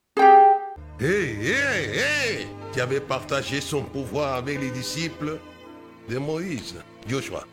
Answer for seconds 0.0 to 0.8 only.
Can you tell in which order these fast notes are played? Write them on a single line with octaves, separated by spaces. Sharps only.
G#4 G5 G4